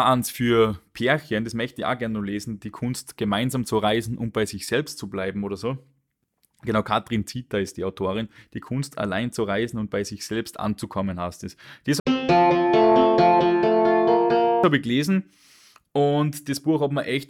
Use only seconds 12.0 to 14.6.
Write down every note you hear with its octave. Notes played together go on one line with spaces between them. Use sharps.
C4
F3
F3
A3
C4
F3
F3
A3
F4
A#3
A#3